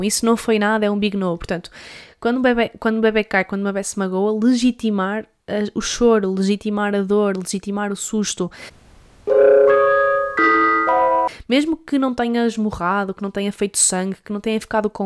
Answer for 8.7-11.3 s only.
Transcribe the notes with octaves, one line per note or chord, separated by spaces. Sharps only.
G#4 A4 C5 C#5
C#5 C#6 D#6 G#6
E4 A4 D#6 F6 G6 B6
C5 E5 F#5 B5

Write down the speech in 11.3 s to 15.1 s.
mesmo que não tenha esmurrado, que não tenha feito sangue, que não tenha ficado com